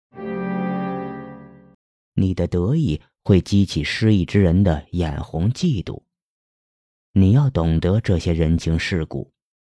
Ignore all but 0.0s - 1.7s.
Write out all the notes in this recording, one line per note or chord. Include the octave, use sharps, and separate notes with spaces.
D2 C#3 F#3 G4